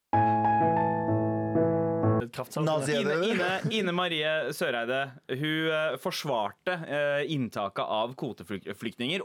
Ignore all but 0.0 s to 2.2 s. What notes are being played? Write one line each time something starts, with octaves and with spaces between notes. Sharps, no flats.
A2 G#5
G#5
E3
A5
A2
E3
A2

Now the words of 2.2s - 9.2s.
kraftsalven. Ine, Ine, Ine, Marie Søreide hun uh, forsvarte uh, inntaket av kvoteflyktninger